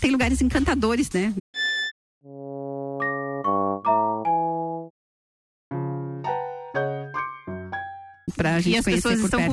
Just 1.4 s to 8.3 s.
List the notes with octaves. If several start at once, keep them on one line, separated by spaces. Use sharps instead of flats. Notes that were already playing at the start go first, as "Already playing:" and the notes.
A6
C#3
D6 A#6
G2 C#6
A2 E5 A#5 D6
E3 G#5
C#3 F3
B4 F#5 G5 A5 A#5
C#3 G#4 C#5 D#5 F#5 G6
C6 D6 G6 C#7
F#2
G5 G#6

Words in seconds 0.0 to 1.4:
Tem lugares encantadores, né?